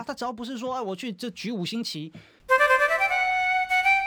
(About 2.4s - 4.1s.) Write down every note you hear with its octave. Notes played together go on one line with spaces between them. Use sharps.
C5
D5
C5
D5
E5
G5
F#5
F#5
G5